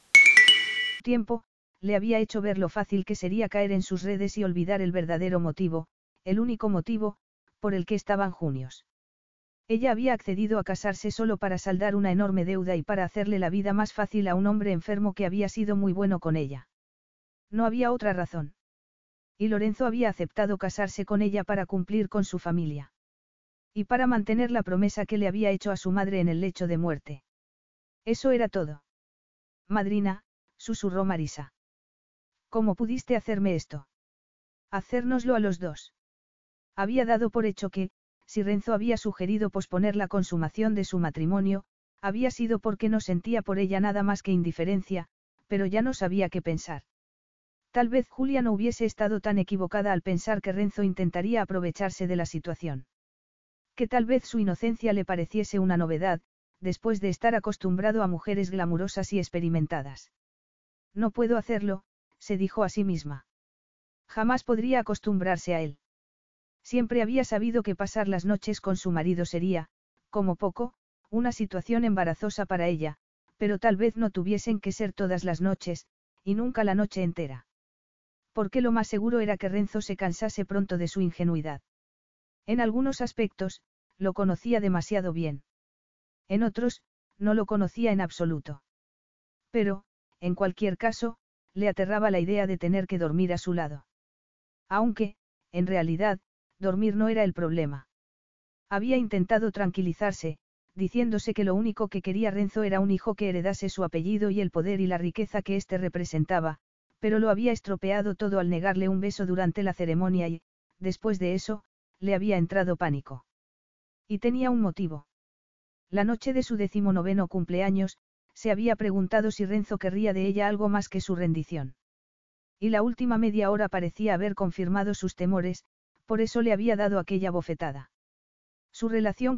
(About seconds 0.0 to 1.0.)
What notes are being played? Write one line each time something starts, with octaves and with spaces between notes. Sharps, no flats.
C#7
D7
B6
F#7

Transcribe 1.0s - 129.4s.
tiempo, le había hecho ver lo fácil que sería caer en sus redes y olvidar el verdadero motivo, el único motivo, por el que estaban junios. Ella había accedido a casarse solo para saldar una enorme deuda y para hacerle la vida más fácil a un hombre enfermo que había sido muy bueno con ella. No había otra razón. Y Lorenzo había aceptado casarse con ella para cumplir con su familia. Y para mantener la promesa que le había hecho a su madre en el lecho de muerte. Eso era todo. Madrina, susurró Marisa. ¿Cómo pudiste hacerme esto? Hacérnoslo a los dos. Había dado por hecho que, si Renzo había sugerido posponer la consumación de su matrimonio, había sido porque no sentía por ella nada más que indiferencia, pero ya no sabía qué pensar. Tal vez Julia no hubiese estado tan equivocada al pensar que Renzo intentaría aprovecharse de la situación. Que tal vez su inocencia le pareciese una novedad, después de estar acostumbrado a mujeres glamurosas y experimentadas. No puedo hacerlo, se dijo a sí misma. Jamás podría acostumbrarse a él. Siempre había sabido que pasar las noches con su marido sería, como poco, una situación embarazosa para ella, pero tal vez no tuviesen que ser todas las noches, y nunca la noche entera. Porque lo más seguro era que Renzo se cansase pronto de su ingenuidad. En algunos aspectos, lo conocía demasiado bien. En otros, no lo conocía en absoluto. Pero, en cualquier caso, le aterraba la idea de tener que dormir a su lado. Aunque, en realidad, dormir no era el problema. Había intentado tranquilizarse, diciéndose que lo único que quería Renzo era un hijo que heredase su apellido y el poder y la riqueza que éste representaba, pero lo había estropeado todo al negarle un beso durante la ceremonia y, después de eso, le había entrado pánico. Y tenía un motivo. La noche de su decimonoveno cumpleaños, se había preguntado si Renzo querría de ella algo más que su rendición. Y la última media hora parecía haber confirmado sus temores, por eso le había dado aquella bofetada. Su relación